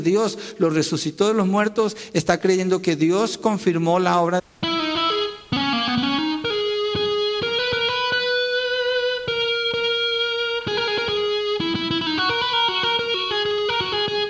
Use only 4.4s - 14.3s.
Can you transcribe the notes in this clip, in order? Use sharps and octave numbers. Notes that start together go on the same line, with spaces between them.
E4
D#4
E4
G#4
B3
C#4
A#3
B3
B3
C#4
D#4
A#4
G#4
G#4
A#4
B4
A#4
B4
B4
A#4
A#4
G#4
A#4
G#4
A#4
G#4
E4
E4
E4
E4
D#4
F#4
A#4
B4
A#4
F#4
A#4
A#4
F#4
G#4
G#4
A#4
F#4
G#4
G#4